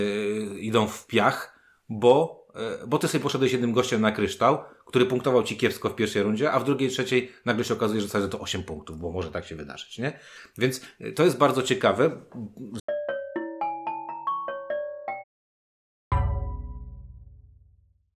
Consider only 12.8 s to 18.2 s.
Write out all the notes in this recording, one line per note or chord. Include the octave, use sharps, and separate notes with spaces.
D5
C#5
E4
G#5
A5
A#5
C#6
C#5
D5
G5
G#1 C#2 F#2 B2 B5